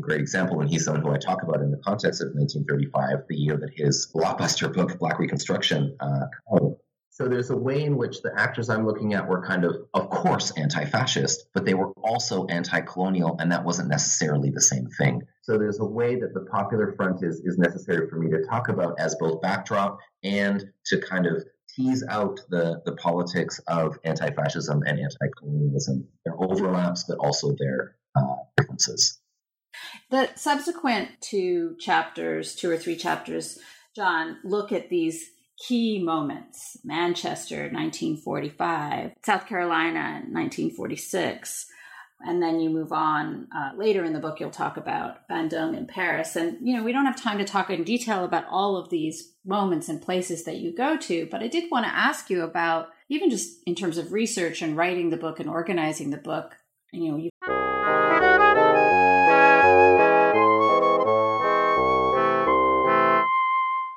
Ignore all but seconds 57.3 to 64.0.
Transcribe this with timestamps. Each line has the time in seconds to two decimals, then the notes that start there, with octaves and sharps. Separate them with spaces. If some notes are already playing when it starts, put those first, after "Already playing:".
57.42 F#4
57.47 C2 G#4
57.84 C3 D#3 G#3
58.06 E4
58.19 C2 F#4
58.37 G#4
58.55 C3 D#3 G#3 A4
58.73 G#5
58.90 F#2
59.26 E3 G#3 C#4
59.62 F#2
59.98 E3 G#3 C#4
60.33 A2 C6
60.57 C#6
60.69 E3 G#3 C4
60.81 C#6
60.98 C6
61.05 A2 C#6
61.39 E3 G#3 C4
61.76 C2
62.12 C3 E3 A3
62.47 C2 C6
62.83 C3 E3 A3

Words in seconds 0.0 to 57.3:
great example, and he's someone who I talk about in the context of 1935, the year that his blockbuster book Black Reconstruction uh, So there's a way in which the actors I'm looking at were kind of, of course, anti-fascist, but they were also anti-colonial, and that wasn't necessarily the same thing. So there's a way that the Popular Front is is necessary for me to talk about as both backdrop and to kind of tease out the, the politics of anti fascism and anti colonialism, their overlaps, but also their uh, differences. The subsequent two chapters, two or three chapters, John, look at these key moments Manchester, 1945, South Carolina, 1946. And then you move on uh, later in the book, you'll talk about Bandung in Paris. And, you know, we don't have time to talk in detail about all of these moments and places that you go to, but I did want to ask you about, even just in terms of research and writing the book and organizing the book, you know, you